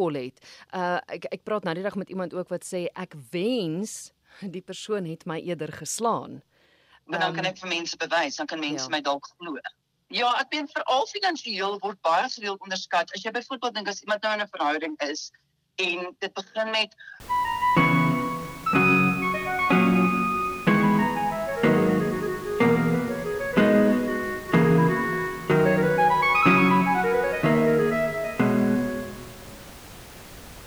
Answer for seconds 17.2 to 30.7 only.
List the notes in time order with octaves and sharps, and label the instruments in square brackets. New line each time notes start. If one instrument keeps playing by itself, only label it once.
[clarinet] B5
A#5
B5
[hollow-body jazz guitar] C#3 E3 B3 [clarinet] C#6
[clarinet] E6
[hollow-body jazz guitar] F#2 C#3 F#3 [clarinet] D#6
[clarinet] C#6
D#5
F#5
C#6
[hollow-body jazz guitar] A#2 F#3 C#4 [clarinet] D#6
[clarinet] D#6
[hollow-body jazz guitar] E2 D#3 G#3 B3 E4 [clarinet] C#6
[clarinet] B5
A#5
G#5
E5
C#5
A#4
[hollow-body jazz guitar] G#2 D#3 F#3 A#3 [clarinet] B4
[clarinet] G#4
F#4
G#4
F#4
G#4
F#4
G#4
[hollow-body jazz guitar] E2 B2 A#3 [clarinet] A#4
[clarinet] A#4
B4
C#5
G#4
C#5
B4
[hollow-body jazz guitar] B2 G#3 B3 D#4 [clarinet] A#4
[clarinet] G#4
F#4
F#4
F#4
[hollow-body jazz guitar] E2 C#3 E3 A#3 [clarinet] G#4
[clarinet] G#4
E4
F#4
[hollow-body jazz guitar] F#2 D#3 F#3 [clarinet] A#4
[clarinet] C#5
A#4
B4
G#5
B5
C#6
D#6
E6
[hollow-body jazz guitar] C#3 F#3 C#4 E4 [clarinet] D#6
[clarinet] C#6
B5
G#5
F#5
A#4
B4
C#5
D#5
[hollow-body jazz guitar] D#2 D#3 A#3 [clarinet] E5
[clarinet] E5
A#4
G#4
E5
E5
D#5
[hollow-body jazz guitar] B2 G#3 [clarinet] C#5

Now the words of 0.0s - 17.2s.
kol het. Uh ek ek praat nou die dag met iemand ook wat sê ek wens die persoon het my eerder geslaan. Maar dan um, kan ek vir mense bewys, dan kan mense ja. my dalk glo. Ja, ek ben veral finansiëel word baie gereeld onderskat. As jy byvoorbeeld dink as iemand nou in 'n verhouding is en dit begin met